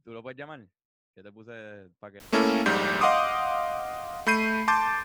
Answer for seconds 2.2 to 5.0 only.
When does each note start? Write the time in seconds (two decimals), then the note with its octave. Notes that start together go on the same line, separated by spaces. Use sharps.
2.32 A3 A#3 C#4 E4 A4
2.66 A#1 G#2 G3 G6
3.01 D#5 F5 F#5 C6 D6 D#6
4.27 A3 B5 G6 C7 D#7
4.68 A5 C6 D6 G6 A6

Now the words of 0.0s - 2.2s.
tú lo puedes llamar. Yo te puse para que